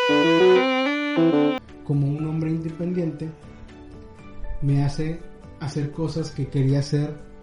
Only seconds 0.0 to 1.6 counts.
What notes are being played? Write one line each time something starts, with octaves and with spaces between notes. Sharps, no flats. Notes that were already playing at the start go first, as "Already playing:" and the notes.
Already playing: B4
D3
E3
F#3
C4
D4
E3 C4
D3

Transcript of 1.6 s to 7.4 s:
como un hombre independiente me hace hacer cosas que quería hacer